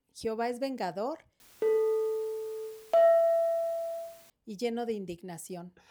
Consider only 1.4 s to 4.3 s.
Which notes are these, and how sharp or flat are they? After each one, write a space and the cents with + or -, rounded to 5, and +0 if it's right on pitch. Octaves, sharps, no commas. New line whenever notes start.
A4 -5
E5 +20